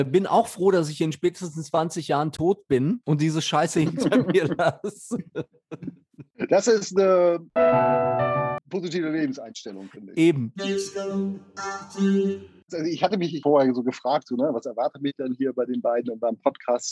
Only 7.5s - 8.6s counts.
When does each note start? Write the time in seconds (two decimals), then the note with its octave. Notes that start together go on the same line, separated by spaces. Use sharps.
7.56 B3 E5
7.72 B2
7.88 B3
8.03 B2
8.19 B2 D5
8.35 B2